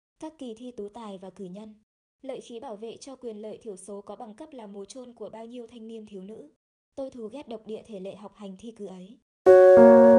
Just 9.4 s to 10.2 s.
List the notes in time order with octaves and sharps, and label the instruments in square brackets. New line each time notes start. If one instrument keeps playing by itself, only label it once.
[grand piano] F#4 [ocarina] C#5
[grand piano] A#3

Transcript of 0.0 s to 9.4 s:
các kỳ thi tú tài và cử nhân. Lợi khí bảo vệ cho quyền lợi thiểu số có bằng cấp là mồ chôn của bao nhiêu thanh niên thiếu nữ. Tôi thù ghét độc địa thể lệ học hành thi cử ấy.